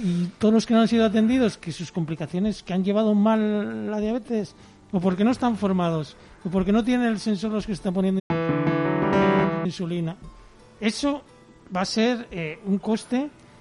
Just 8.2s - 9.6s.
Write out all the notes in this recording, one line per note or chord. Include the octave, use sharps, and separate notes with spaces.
E3
D3
E3
F#3
G3
G3
F#3
E3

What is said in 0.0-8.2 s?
Y, todos los que no han sido atendidos, que sus complicaciones, que han llevado mal la diabetes, o porque no están formados, o porque no tienen el sensor los que están poniendo